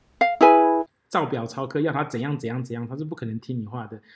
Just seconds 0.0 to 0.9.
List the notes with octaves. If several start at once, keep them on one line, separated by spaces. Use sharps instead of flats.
F5
E4 G#4 B4 G#5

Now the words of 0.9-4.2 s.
照表操课，要他怎样怎样怎样，他是不可能听你话的。